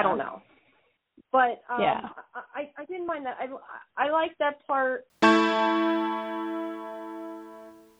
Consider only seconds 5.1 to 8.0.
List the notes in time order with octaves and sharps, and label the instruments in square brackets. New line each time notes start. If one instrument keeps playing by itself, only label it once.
[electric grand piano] A3 E4 A5 C#6 G6 E7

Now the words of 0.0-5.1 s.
I don't know, but um, Yeah. I I didn't mind that. I I like that part.